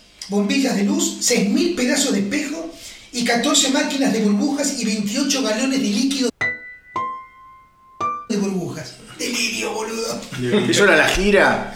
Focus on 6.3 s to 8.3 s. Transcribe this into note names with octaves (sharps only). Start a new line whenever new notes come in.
B6
C6
D6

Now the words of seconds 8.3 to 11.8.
de burbujas. Delirio, boludo. ¿Eso era la gira?